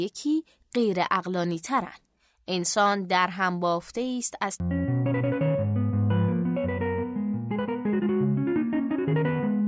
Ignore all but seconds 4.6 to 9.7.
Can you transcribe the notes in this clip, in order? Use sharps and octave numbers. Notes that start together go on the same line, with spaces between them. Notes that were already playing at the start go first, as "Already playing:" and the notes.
Already playing: F2
C#4
B2
C#4 C#5
B4
C#4 C#5
B4
D#3 C#5
G#2
B3
G#2
F3 B4
A#3
B3
C#5
F#2
B4
B3 A#4
B3
G#3
A#2
G#3 G#4
B4
B3 A#4
G#3 G#4
F#4
G#3 F4
F#4
C#3
C#4
F4
A#3 D#4
C#4 D#4
C#4 D#4
F#4
D#3 G#4
A#4
B3 B4
G#3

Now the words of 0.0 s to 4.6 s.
یکی غیر اقلانی ترن. انسان در هم بافته است از